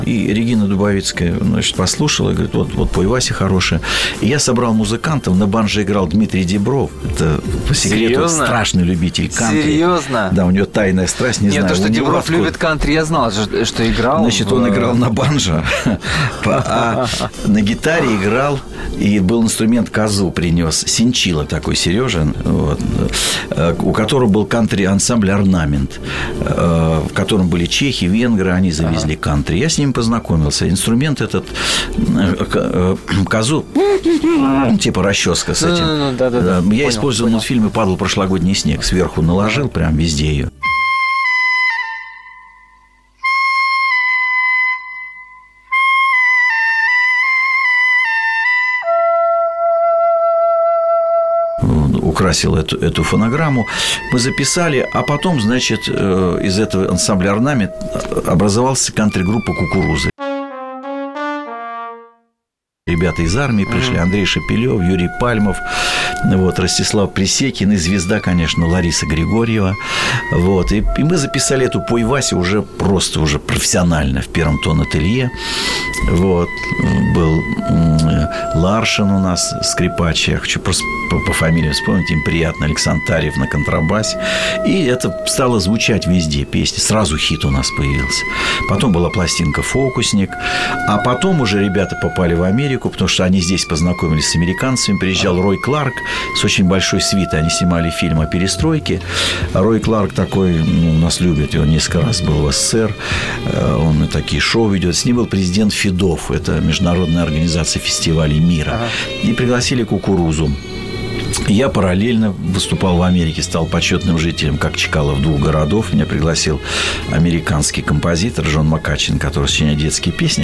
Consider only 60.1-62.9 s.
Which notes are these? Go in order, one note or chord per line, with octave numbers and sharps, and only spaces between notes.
C#4
C4
C#4
D4
A#3